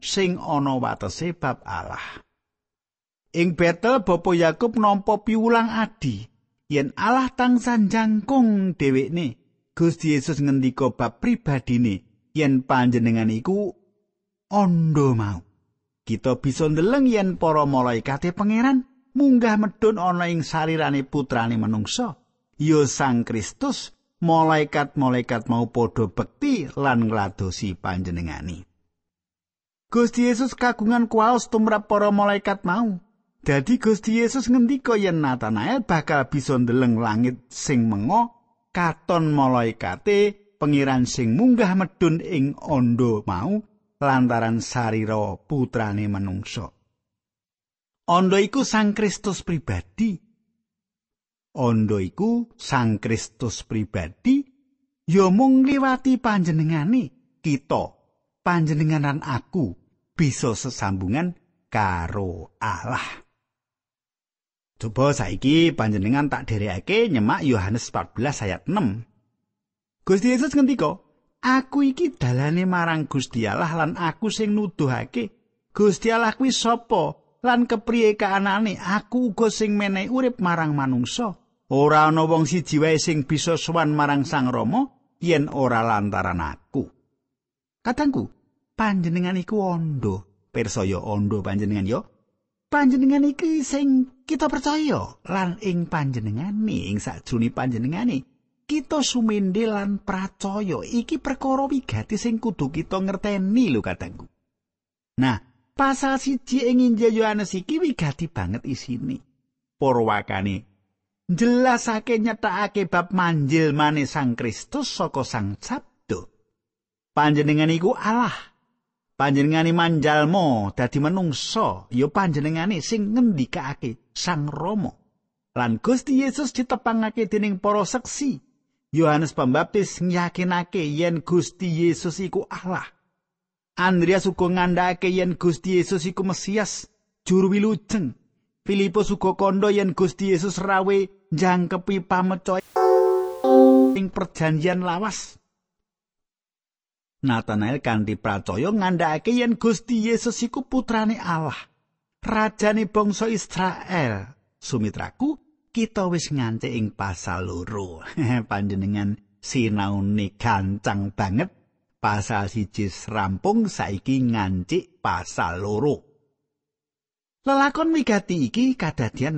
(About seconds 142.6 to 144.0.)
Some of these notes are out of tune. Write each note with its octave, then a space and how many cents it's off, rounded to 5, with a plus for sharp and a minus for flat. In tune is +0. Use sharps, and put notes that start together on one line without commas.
F#4 +10 A4 +0 C5 +0
C4 +10 G4 -20